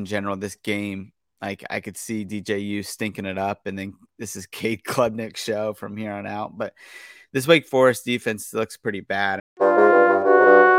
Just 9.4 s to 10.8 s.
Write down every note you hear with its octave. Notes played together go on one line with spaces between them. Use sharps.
G2 F4
G#2
G2
G2
G2 F#4
G#2
G2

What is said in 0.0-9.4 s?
in general, this game like I could see DJU stinking it up, and then this is Cade Klubnik's show from here on out. But this Wake Forest defense looks pretty bad.